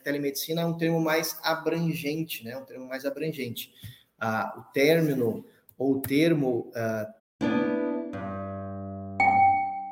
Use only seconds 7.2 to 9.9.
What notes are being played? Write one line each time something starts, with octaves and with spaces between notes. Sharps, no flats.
B3 D4 E4
G2
G5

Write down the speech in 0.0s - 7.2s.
telemedicina é um termo mais abrangente, né, um termo mais abrangente. Ah, o término ou o termo uh,